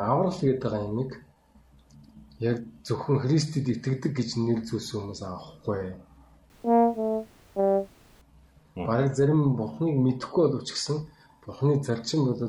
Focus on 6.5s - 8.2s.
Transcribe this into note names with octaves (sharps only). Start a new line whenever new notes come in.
A#3
A3
G3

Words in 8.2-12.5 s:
Бараг зарим Бурхныг мэдэхгүй боловч гэсэн Бурхны зарчим болоо